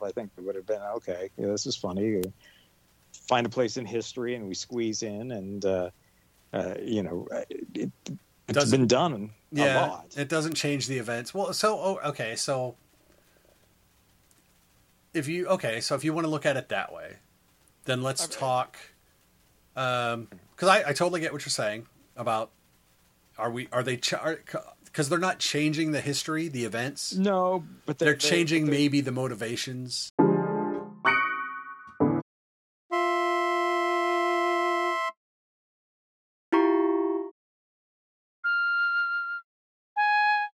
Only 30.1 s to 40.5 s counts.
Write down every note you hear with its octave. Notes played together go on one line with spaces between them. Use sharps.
D3 F3 G3 G#3
C#6 D#6 F#6 A#6 C#7 D7
E2 A2 D3 B3
F4 E5 C6
E4 F4 G4 A#5 C#6
F6
G#5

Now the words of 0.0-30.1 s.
I think it would have been okay. Yeah, this is funny. Find a place in history and we squeeze in, and uh, uh, you know it, it, it's Doesn't- been done a Yeah, lot. it doesn't change the events. Well, so oh, okay, so if you okay, so if you want to look at it that way, then let's talk. Um, because I, I totally get what you're saying. about are we are they because they're not changing the history, the events. No, but they're, they're changing they're, maybe the motivations,